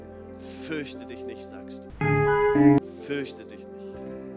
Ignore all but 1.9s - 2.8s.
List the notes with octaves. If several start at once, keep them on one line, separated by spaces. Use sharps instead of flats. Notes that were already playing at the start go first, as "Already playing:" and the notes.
A2 D3 G#4
G#5 B5 F#6
C#3 D4